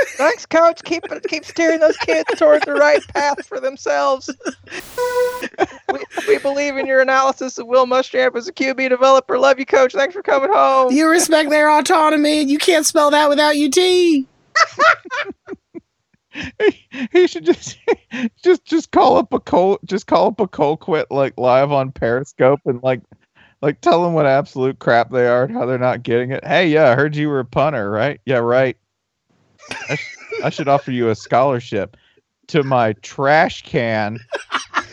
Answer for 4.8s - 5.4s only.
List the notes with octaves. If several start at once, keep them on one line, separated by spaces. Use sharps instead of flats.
B4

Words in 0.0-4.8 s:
Thanks, coach. Keep keep steering those kids towards the right path for themselves.